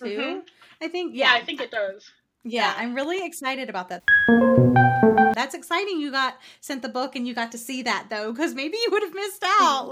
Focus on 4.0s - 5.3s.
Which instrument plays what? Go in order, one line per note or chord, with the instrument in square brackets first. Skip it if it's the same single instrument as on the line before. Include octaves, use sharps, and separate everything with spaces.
[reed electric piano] G#6
A#3
C5
B2
G5
A3
G5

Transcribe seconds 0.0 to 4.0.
Mhm. I think Yeah, yeah, I think it does. yeah. I'm really excited about that.